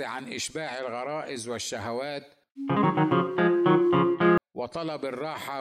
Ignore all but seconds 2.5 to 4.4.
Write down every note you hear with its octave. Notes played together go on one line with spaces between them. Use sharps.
C#4
C#3 F3
G#3
D#3 F#3 D#4
D#3 F#3
C#3 F3 F#4
F3 G#3 F4
D#3 F#3
C#3 F3
F3 G#3 F4